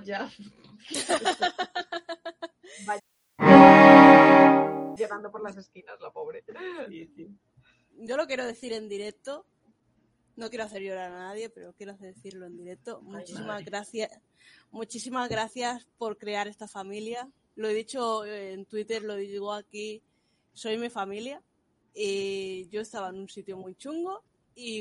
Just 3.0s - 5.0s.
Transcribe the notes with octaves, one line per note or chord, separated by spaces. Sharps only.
D#3 G3 C#4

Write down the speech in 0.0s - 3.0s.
ya. Va